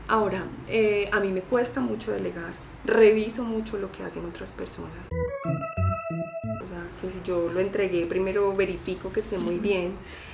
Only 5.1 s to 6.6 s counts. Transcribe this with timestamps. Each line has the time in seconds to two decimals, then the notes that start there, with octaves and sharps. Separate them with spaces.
5.11 E2 B4
5.28 C#5
5.44 C#3 E3 E5
5.61 E5
5.77 F#2 E5
6.10 E3
6.44 A2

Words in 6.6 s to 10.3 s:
o sea, que si yo lo entregué, primero verifico que esté muy bien,